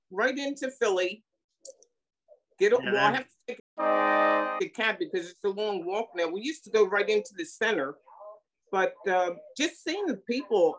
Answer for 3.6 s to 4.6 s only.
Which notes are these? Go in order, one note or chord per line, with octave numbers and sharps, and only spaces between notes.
G#3 C4 D#4 D5 D#5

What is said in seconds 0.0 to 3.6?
right into Philly. Get up. Yeah, well, I have to take